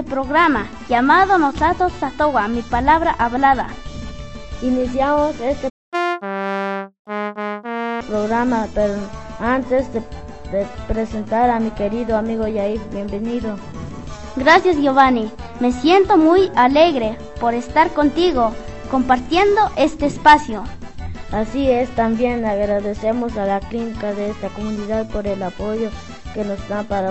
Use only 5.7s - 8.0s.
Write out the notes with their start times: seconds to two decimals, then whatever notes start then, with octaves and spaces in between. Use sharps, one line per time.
5.94 F4
6.23 G3
7.09 G#3
7.37 G#3
7.66 A#3